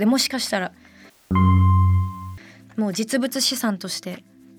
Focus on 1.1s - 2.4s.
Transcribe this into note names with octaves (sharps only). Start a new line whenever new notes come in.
F#2 C6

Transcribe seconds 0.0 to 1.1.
でもしかしたら